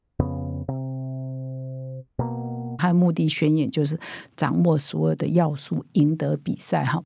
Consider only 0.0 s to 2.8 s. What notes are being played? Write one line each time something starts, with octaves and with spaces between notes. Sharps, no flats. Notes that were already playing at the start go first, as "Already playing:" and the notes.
F2 C#3 B3
C3
B2 A#3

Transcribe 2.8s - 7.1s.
他的目的宣言就是掌握所有的要素，赢得比赛哈。